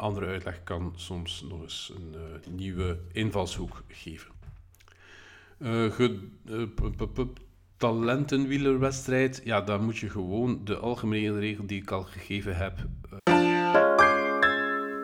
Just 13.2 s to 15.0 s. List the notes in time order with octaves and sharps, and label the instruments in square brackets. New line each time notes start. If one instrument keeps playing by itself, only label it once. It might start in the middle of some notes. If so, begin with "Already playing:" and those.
[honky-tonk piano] F3 D4 A5
[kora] G#3 C#4 F4
[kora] G#4 [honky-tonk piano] D6 G6 C7
[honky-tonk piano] E6 G#6 A6